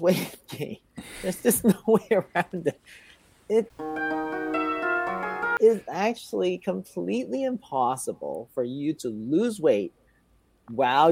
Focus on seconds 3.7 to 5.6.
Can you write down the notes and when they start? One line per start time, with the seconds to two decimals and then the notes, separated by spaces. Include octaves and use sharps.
3.79 D#3
3.96 G5
4.10 D#4
4.32 F#4
4.54 E5
4.82 F4
5.07 F#3
5.23 G#4
5.42 A#4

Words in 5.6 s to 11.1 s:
is actually completely impossible for you to lose weight while